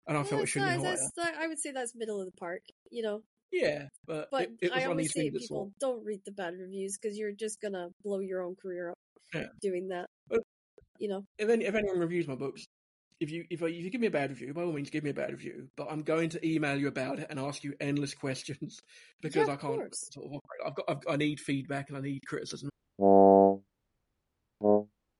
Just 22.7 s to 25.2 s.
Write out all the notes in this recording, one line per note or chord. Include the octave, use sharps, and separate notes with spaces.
G2
G#2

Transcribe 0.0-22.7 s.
and I Well, felt it should not- be higher. I would say that's middle of the park. You know, Yeah, but, but it, it was I always say to things that's people, don't read the bad reviews because you're just gonna blow your own career up Yeah. doing that. But- you know, if any, if anyone reviews my books. If you if, I- if you give me a bad review, by all means give me a bad review. But I'm going to email you about it and ask you endless questions because Yeah, I can't sort of operate. I've got I've, I need feedback and I need criticism.